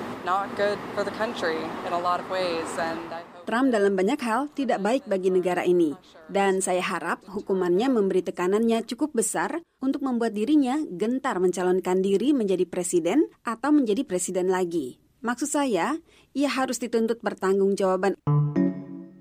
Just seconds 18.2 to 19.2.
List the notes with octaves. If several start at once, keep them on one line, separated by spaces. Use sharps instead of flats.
D3
F#3 C#4 E4